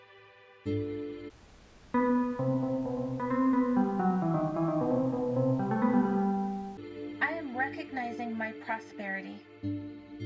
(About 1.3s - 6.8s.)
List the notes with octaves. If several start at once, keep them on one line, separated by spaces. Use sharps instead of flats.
B3
C3
C3
B2
C3
B3
C4
B3
G3
F#3
E3
D#3
E3
D#3
B2
C3
B2
C3
G3
A3
B3
G3
G3